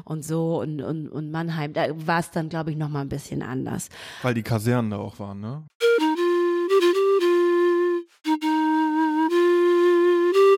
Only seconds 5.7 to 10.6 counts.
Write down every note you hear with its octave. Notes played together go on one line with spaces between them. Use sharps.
A#4
D#4
F4
G4
F4
G4
F4
D#4
D#4
F4
G4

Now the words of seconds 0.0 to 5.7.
und so und, und, und Mannheim. Da war es dann, glaube ich, noch mal ein bisschen anders. Weil die Kasernen da auch waren, ne?